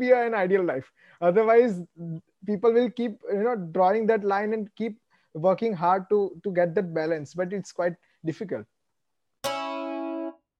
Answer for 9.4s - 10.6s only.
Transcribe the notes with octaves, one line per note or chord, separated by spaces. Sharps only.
C#4 E4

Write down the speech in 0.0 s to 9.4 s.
be an ideal life. Otherwise people will keep you know drawing that line and keep working hard to to get that balance but it's quite difficult.